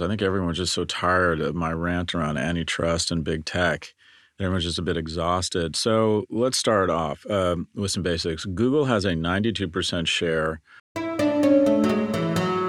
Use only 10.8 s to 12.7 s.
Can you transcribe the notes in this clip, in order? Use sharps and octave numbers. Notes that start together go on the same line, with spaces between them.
E4
D4
C#4
A3
F#3
G#3
E3
F#3